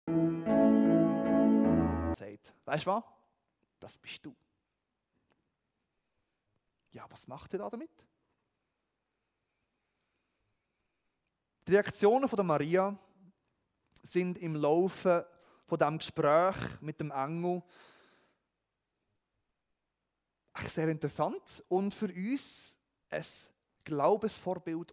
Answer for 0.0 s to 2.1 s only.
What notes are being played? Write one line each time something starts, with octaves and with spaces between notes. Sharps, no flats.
E3
A3 C#4
E3
A3 C#4
E2